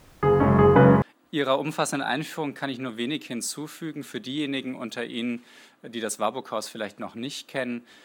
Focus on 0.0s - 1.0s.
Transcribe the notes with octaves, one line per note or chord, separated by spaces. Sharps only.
F#1 G#4
F#2 C#3 G#3 C#4
F#1 G#4
F#2 C#3 G#3 B4